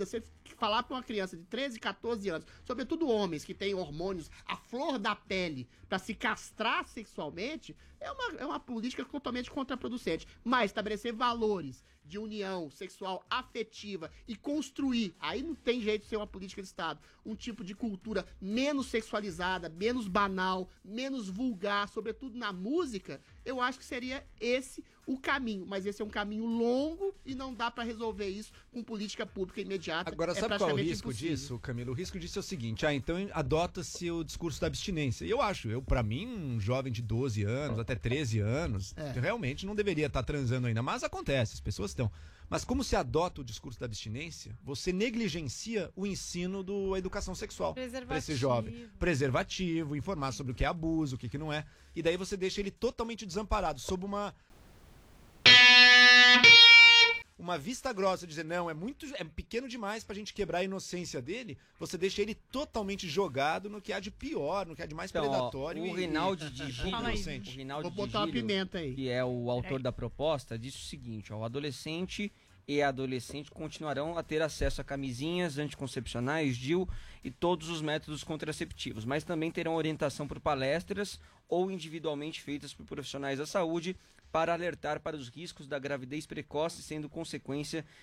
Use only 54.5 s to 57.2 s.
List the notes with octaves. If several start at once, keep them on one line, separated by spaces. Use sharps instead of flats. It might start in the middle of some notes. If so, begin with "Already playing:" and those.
B3
A#4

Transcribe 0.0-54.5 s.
Você falar para uma criança de 13, 14 anos, sobretudo homens que têm hormônios à flor da pele, para se castrar sexualmente, é uma, é uma política totalmente contraproducente. Mas estabelecer valores de união sexual afetiva e construir, aí não tem jeito de ser uma política de Estado, um tipo de cultura menos sexualizada, menos banal, menos vulgar, sobretudo na música, eu acho que seria esse o caminho. Mas esse é um caminho longo e não dá para resolver isso com política pública imediata. Agora, é sabe qual é o risco impossível. disso, Camilo? O risco disso é o seguinte: ah, então adota-se o discurso da abstinência. E eu acho, eu, para mim, um jovem de 12 anos, até 13 anos, É. realmente não deveria estar transando ainda. Mas acontece, as pessoas estão. Mas como se adota o discurso da abstinência, você negligencia o ensino da educação sexual para esse Preservativo. jovem. Preservativo, informar sobre o que é abuso, o que, que não é. E daí você deixa ele totalmente desamparado, sob uma,